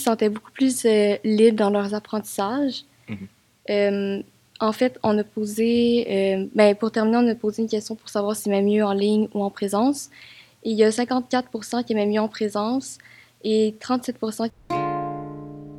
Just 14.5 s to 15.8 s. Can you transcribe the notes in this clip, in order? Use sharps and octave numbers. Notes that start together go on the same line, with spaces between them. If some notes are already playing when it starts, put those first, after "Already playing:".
D3 G#3 F4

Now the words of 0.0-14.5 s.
se sentaient beaucoup plus libres dans leurs apprentissages. Mm-hmm. En fait, on a posé, euh, ben, pour terminer, on a posé une question pour savoir s'il aimait mieux en ligne ou en présence. il y a 54% qui aimaient mieux en présence, et 37%